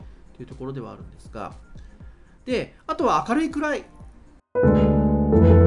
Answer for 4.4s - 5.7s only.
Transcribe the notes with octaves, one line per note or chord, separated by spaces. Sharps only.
B4
D2 D3 G#3 A4
F2 E3 A3 A4
B4
A4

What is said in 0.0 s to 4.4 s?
っていうところではあるんですがであとは明るい暗いっ